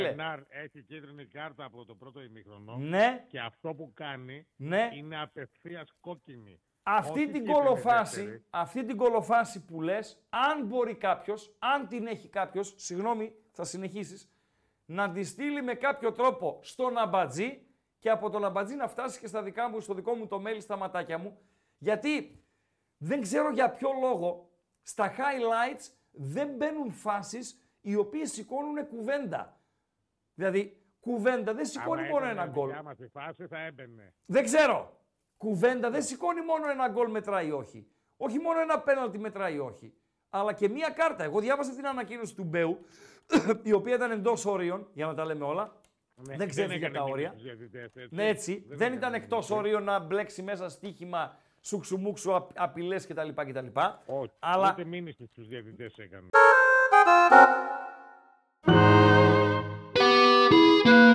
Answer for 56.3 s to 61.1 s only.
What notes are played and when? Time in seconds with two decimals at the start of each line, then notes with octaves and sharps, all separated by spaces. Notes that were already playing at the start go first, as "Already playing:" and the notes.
56.34 A4 A#4 C#5
56.52 C5
56.92 G#4 G5
57.06 F4 E6
57.31 C4 C#4 F#4 A#4
58.68 E2 G#2 D#4 G#4 C5 F#6 F#7
59.96 G4 B4 F#5
60.52 E4 G#4
60.86 A#3 B4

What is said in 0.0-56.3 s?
Μπερνάρ έχει κίτρινη κάρτα από το πρώτο ημίχρονο Ναι, και αυτό που κάνει ναι. είναι απευθείας κόκκινη. Αυτή Όχι την κίτρινη κολοφάση, δεύτερη. αυτή την κολοφάση που λες, αν μπορεί κάποιος, αν την έχει κάποιος, συγγνώμη, θα συνεχίσεις, να τη στείλει με κάποιο τρόπο στον αμπατζή και από τον αμπατζή να φτάσει και στα δικά μου, στο δικό μου το mail, στα ματάκια μου. Γιατί δεν ξέρω για ποιο λόγο στα highlights δεν μπαίνουν φάσεις οι οποίες σηκώνουν κουβέντα. Δηλαδή, κουβέντα δεν σηκώνει Άμα μόνο έκανε ένα γκολ. δικιά μας τη φάση θα έμπαινε. Δεν ξέρω. Κουβέντα δεν σηκώνει μόνο ένα γκολ μετράει όχι. Όχι μόνο ένα πέναλτι μετράει όχι. Αλλά και μία κάρτα. Εγώ διάβασα την ανακοίνωση του Μπέου, η οποία ήταν εντός όριων, για να τα λέμε όλα. Ναι, δεν ξέφυγε έκανε τα μήνυση όρια. στους διαιτητές, έτσι. Ναι, έτσι. Δεν, έκανε ήταν εκτός μήνυση. όριων να μπλέξει μέσα στοίχημα, σουξουμούξου, απειλές κτλ. κτλ. Όχι, Αλλά ούτε μήνυση στους διαιτητές έκανε.